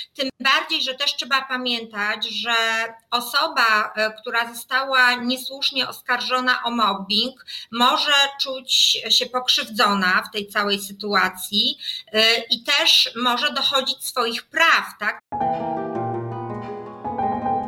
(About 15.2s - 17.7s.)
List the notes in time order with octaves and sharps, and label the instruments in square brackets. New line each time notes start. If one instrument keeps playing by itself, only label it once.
[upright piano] G#5
[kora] E3 [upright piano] G5
[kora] A#3
G4
A#2
A#2
B3
G#3
G#4
C#4
[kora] B3 [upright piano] G#5
[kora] G#3 [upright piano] G5
[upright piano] G#5
[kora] G#3 [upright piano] G5